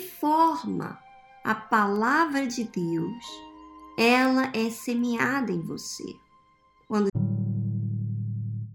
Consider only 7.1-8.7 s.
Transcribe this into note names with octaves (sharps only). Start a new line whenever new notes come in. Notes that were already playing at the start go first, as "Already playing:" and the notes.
A2 D3 F#3 G3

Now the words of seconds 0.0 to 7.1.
forma a palavra de Deus ela é semeada em você? Quando